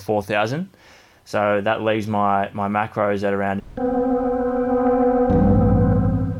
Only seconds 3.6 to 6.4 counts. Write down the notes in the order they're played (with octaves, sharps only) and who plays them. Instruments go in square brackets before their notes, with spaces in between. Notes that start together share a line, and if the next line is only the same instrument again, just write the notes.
[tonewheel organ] B3 C4
[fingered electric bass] A1 G2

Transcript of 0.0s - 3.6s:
4,000. So that leaves my, my macros at around